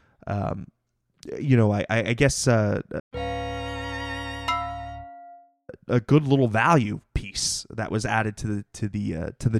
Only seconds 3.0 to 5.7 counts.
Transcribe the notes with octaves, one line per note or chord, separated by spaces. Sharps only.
D1 C#4 B4 F5 A#5
F5 B5 E6 C7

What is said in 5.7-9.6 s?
a good little value piece that was added to the to the uh, to the